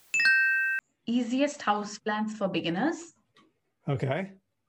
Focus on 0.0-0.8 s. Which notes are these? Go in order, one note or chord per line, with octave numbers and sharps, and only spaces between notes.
E7
A#6
G6